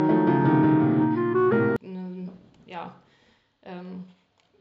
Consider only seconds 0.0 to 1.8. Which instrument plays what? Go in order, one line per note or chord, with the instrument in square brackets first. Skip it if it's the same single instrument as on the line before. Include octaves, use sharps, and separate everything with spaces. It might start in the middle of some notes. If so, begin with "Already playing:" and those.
Already playing: [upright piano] D#3 F#3 [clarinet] D#4
[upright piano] F3 A3
C#3 F3
C3 D#3
C3 D#3
A#2
[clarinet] D#4
F4
F#4
[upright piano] A2 C3 [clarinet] A#4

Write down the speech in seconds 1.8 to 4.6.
eine, ja, ähm,